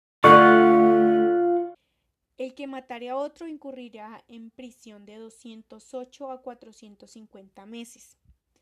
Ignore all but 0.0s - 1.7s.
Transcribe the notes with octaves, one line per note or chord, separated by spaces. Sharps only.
D3 A3 F4 D5 F#5 C#6